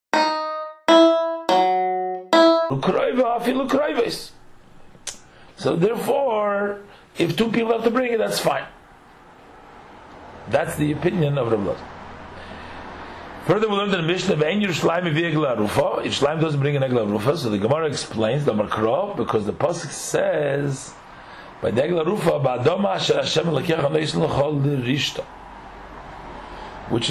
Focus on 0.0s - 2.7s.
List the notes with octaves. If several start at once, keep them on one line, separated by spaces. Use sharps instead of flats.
D#4
E4
F#3
E4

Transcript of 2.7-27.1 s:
Ukraiva afilu kraives. So therefore, if two people have to bring it, that's fine. That's the opinion of Rabbi Further, we learned in the Mishnah, "Ve'en Yerushalayim v'yegla rufa." Yerushalayim doesn't bring an egla rufa, so the Gemara explains the Makro because the pasuk says, "By the rufa, ba'adoma asher Hashem lekech aneis l'chol rishta," which